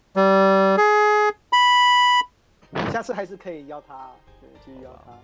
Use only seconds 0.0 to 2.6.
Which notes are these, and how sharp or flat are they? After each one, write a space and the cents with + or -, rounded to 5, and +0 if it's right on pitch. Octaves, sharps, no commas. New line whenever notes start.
G3 -20
G#4 +20
B5 -5